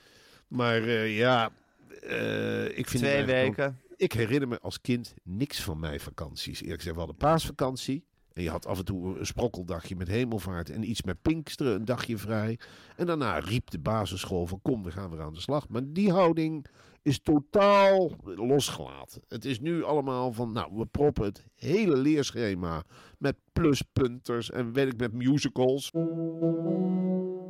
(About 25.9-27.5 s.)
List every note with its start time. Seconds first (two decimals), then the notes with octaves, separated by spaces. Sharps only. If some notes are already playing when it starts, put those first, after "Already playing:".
25.94 E3
26.41 E3
26.65 F#3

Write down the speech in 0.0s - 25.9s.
Maar eh, ja, eh, ik vind twee ook- weken. ik herinner me als kind niks van mijn vakanties. Eerlijk gezegd, we hadden paasvakantie. En je had af en toe een sprokkeldagje met hemelvaart en iets met Pinksteren, een dagje vrij. En daarna riep de basisschool van kom, we gaan weer aan de slag. Maar die houding is totaal losgelaten. Het is nu allemaal van, nou, we proppen het hele leerschema met pluspunters en weet ik met musicals.